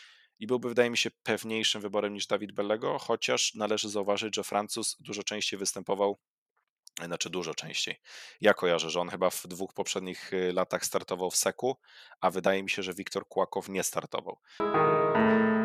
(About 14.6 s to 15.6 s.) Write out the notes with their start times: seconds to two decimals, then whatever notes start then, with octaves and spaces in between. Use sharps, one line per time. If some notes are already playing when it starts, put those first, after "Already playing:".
Already playing: G#3 E4
14.74 D#3
15.15 A2